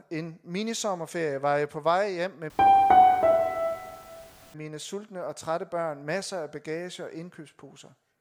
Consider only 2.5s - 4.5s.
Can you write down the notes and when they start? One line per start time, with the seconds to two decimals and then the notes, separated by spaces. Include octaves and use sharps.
2.59 G5
2.90 F#5
3.23 E5